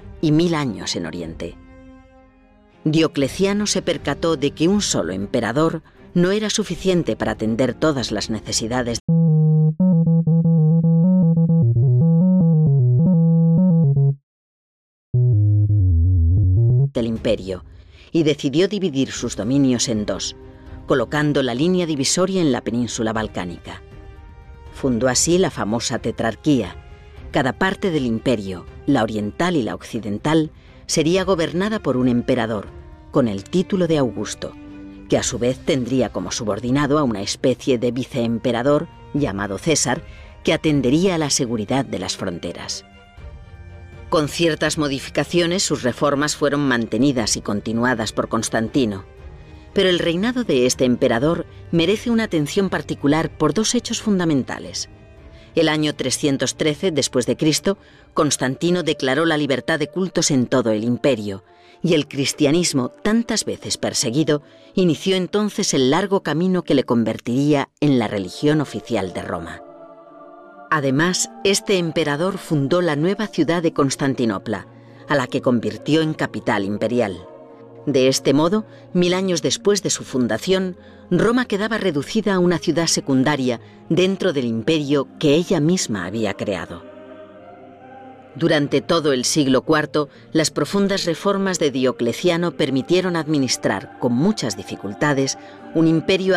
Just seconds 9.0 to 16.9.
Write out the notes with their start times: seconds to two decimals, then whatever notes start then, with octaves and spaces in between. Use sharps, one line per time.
9.09 E3
9.28 D#3
9.80 F#3
9.93 E3
10.06 E3
10.27 D#3
10.31 E3
10.44 E3
10.58 D#3
10.71 E3
10.83 E3
11.04 F#3
11.22 E3
11.36 E3
11.49 E3
11.62 A#2
11.76 A#2
11.83 C#3
11.88 B2
12.01 E3
12.21 F#3
12.41 E3
12.53 D#3
12.67 C#3
12.79 B2
12.99 E3
13.06 F#3
13.13 E3
13.57 F#3
13.70 E3
13.84 C#3
13.96 C#3
15.14 B2
15.33 G#2
15.69 G#2
15.80 F#2
15.91 E2
16.05 F#2
16.17 E2
16.31 F#2
16.37 G#2
16.43 F#2
16.57 A#2
16.70 B2
16.79 C#3